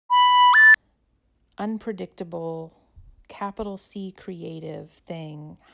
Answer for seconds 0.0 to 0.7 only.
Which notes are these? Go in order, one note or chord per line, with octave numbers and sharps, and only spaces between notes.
B5
A6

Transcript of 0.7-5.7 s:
unpredictable, capital C creative thing